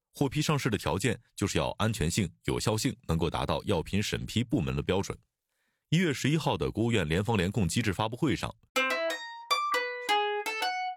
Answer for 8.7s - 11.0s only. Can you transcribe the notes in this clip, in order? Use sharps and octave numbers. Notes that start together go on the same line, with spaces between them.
C4
E4
A#5
D6
B4
G#4
A4
F#5